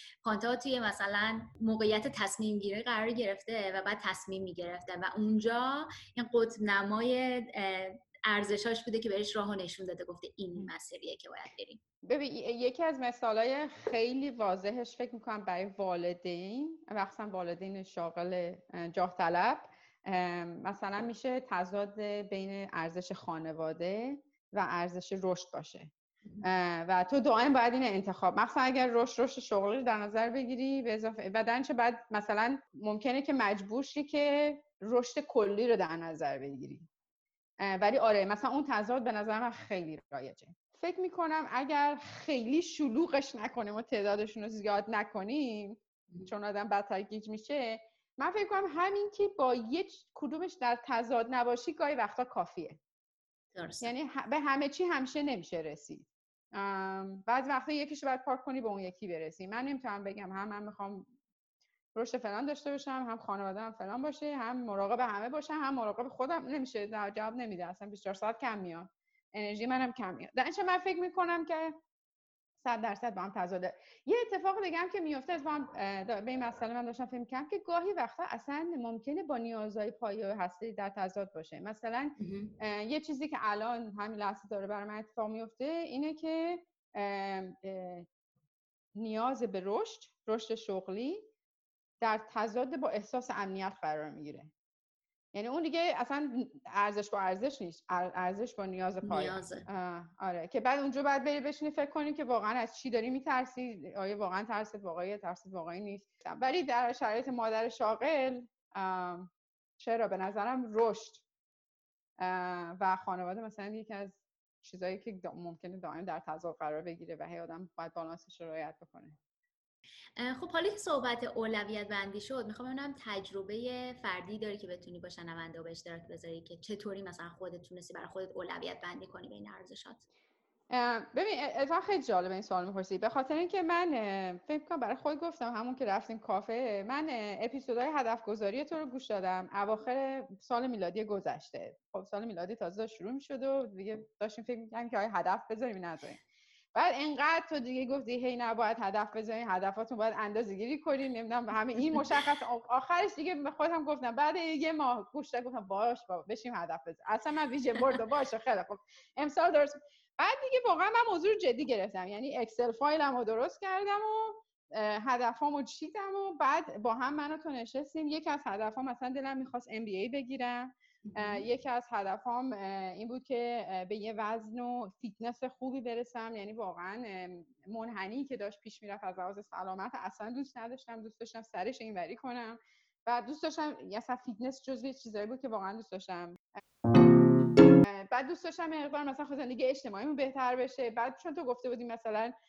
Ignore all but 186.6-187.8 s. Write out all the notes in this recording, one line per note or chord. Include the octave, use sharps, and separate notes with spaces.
A#2
C3 E3 A#3 F4
C#3 F3 C4 E4 G#4 C5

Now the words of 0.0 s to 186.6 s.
پانتا توی مثلا موقعیت تصمیم گیری قرار گرفته و بعد تصمیم می‌گرفته و اونجا این قطب نمای ارزشاش بوده که بهش راهو نشون داده گفته این مسیریه که باید بریم. ببین یکی از مثالای خیلی واضحش فکر می‌کنم برای والدین مخصوصا والدین شاغل جاه طلب مثلا میشه تضاد بین ارزش خانواده و ارزش رشد باشه. و تو دائم باید این انتخاب. مخصوصا اگر رشد رشد شغلی در نظر بگیری به اضافه و بعد مثلا ممکنه که مجبور شی که رشد کلی رو در نظر بگیری. ولی آره مثلا اون تضاد به نظر من خیلی رایجه. فکر می‌کنم اگر خیلی شلوغش نکنیم و تعدادشون رو زیاد نکنیم چون آدم بدتر گیج میشه من فکر کنم همین که با یک کدومش در تضاد نباشی گاهی وقتا کافیه. درست. یعنی به همه چی همیشه نمیشه رسید. بعض وقتا یکیش باید پارک کنی به اون یکی برسی. من نمی‌تونم بگم هم من می‌خوام رشد فلان داشته باشم هم خانواده هم فلان باشه هم مراقب همه باشم هم مراقب خودم. نمیشه جواب نمیده. اصلا 24 ساعت کم میاد. انرژی منم کم میاد. در من فکر می‌کنم که صد درصد با هم تضاده یه اتفاق دیگه هم که میفته از با هم به این مسئله من داشتم فکر کنم که گاهی وقتا اصلا ممکنه با نیازهای پایه هستی در تضاد باشه. مثلا یه چیزی که الان همین لحظه داره برای من اتفاق میفته اینه که نیاز به رشد رشد شغلی در تضاد با احساس امنیت قرار می‌گیره. یعنی اون دیگه اصلا ارزش با ارزش نیست. ارزش با نیاز پای آره. که بعد اونجا بعد بری بشینی فکر کنی که واقعا از چی داری میترسی؟ آیا واقعا ترست واقعی ترست واقعی نیست؟ ولی در شرایط مادر شاغل چرا؟ به نظرم رشد. و خانواده مثلا یکی از چیزایی که ممکنه دائم در تضاد قرار بگیره و هی آدم باید بالانسش رو رعایت بکنه. خب حالا که صحبت اولویت بندی شد می‌خوام ببینم تجربه فردی داری که بتونی با شنونده و به اشتراک بذاری که چطوری مثلا خودت تونستی برای خودت اولویت بندی کنی بین ارزشات؟ ببین اتفاقا خیلی جالب این سوال می‌پرسی. به خاطر اینکه من فکر کنم برای خود گفتم همون که رفتیم کافه من اپیزودهای هدف گذاری تو رو گوش دادم. اواخر سال میلادی گذشته. خب سال میلادی تازه شروع می‌شد و دیگه داشتیم فکر می‌کنیم که آیا هدف بذاریم نذاریم. بعد انقدر تو دیگه گفتی هی نباید هدف بزنین هدفاتون باید اندازه گیری کنین نمی‌دونم همه این مشخص. آخرش دیگه به خودم گفتم بعد یه ماه گوش گفتم باش بابا بشیم هدف بزن اصلا من ویژن بورد باشه خیلی خوب. امسال درست. بعد دیگه واقعا من موضوع جدی گرفتم. یعنی Excel file م رو درست کردم و هدفامو چیدم و بعد با هم منو تو نشستیم. یکی از هدفام مثلا دلم می‌خواست MBA بگیرم. یکی از هدفام این بود که به یه وزن و فیتنس خوبی برسم. یعنی واقعا منحنی که داشت پیش می‌رفت از لحاظ سلامت اصلا دوست نداشتم. دوست داشتم سرش اینوری کنم. و دوست داشتم اصلا فیتنس جزوی چیزایی بود که واقعا دوست داشتم.